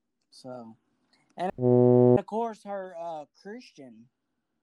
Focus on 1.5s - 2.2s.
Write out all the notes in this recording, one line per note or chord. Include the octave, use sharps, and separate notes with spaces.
B2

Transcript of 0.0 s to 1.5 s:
So, and